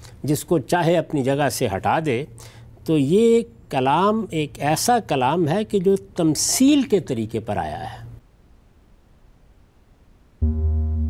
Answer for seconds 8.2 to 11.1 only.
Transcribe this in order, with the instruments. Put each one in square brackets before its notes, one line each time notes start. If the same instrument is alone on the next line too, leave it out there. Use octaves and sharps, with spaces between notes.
[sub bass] D#2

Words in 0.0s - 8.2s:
جس کو چاہے اپنی جگہ سے ہٹا دے۔ تو یہ کلام ایک ایسا کلام ہے کہ جو تمثیل کے طریقے پر آیا ہے۔